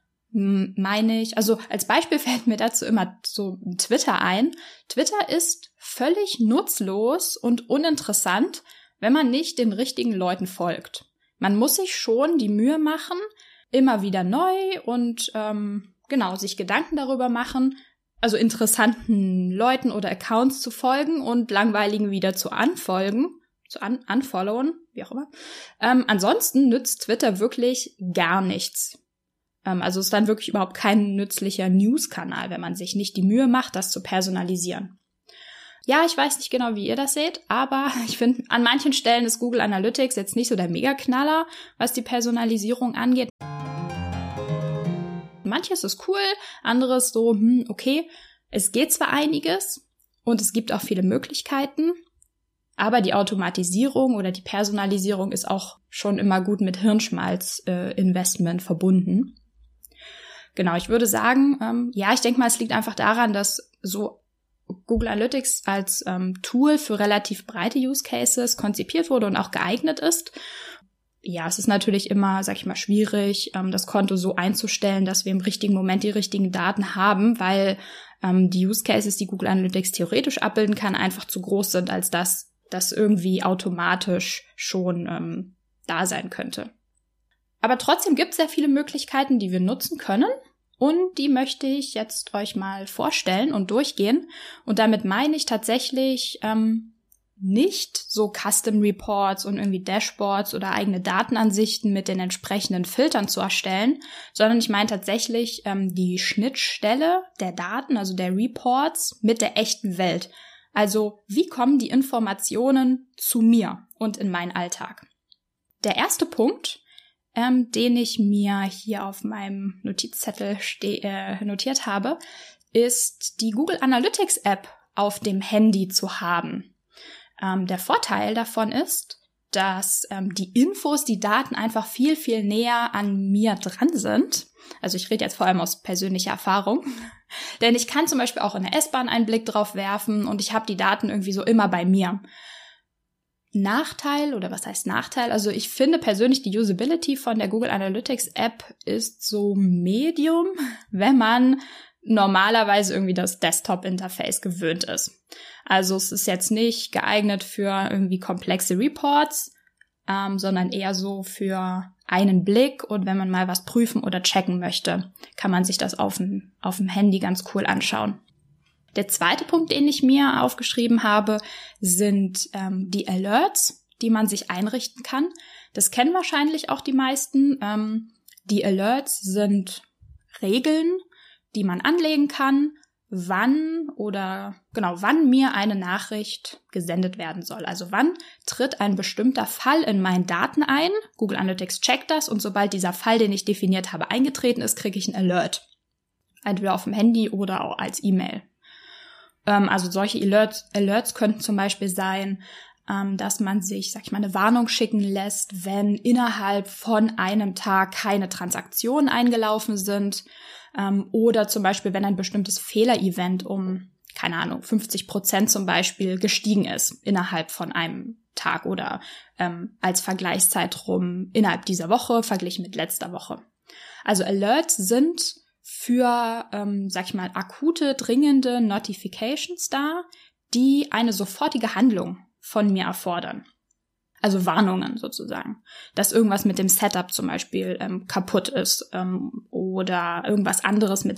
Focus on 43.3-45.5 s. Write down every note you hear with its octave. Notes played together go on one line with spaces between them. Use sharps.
D3 F5 G#5
C4
F5 G#5
F3
F2 G5 A#5
C3 F5 G#5
D2
G#4 C5
D#3
G#4 C5
D2
G#4
F3 G4 A#4